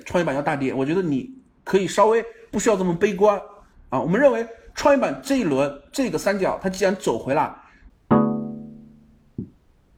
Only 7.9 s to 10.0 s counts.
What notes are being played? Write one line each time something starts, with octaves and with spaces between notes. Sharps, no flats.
D3 A3 B3 E4 F#4 G#4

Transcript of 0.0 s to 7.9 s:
创业板要大跌，我觉得你可以稍微不需要这么悲观啊。我们认为创业板这一轮这个三角，它既然走回来，